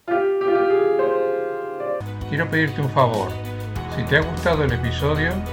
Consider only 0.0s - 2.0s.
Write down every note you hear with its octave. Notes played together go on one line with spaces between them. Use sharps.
F4
G4
G4
F4
G4
G#4
C5
D5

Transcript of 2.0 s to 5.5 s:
Quiero pedirte un favor. Si te ha gustado el episodio,